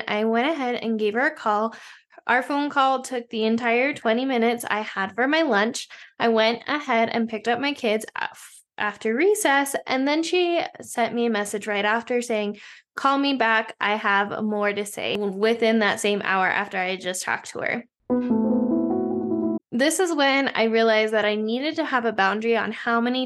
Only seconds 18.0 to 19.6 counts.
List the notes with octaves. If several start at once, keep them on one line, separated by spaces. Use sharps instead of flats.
B3
A3
C4
B3
E4
F#4
F#4
F#4
E4
E4